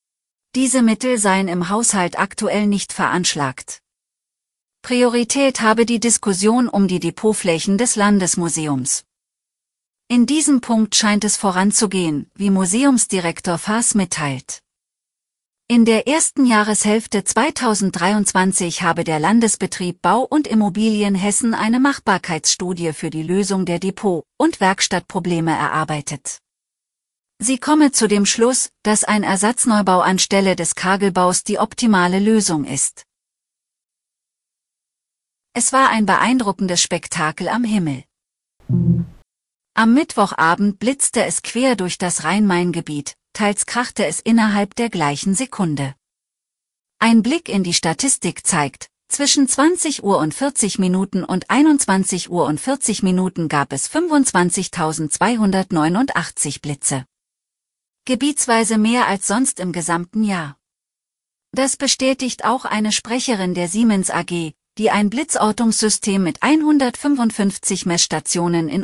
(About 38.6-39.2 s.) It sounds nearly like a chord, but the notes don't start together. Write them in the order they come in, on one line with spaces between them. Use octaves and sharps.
B2 F3 E2 E3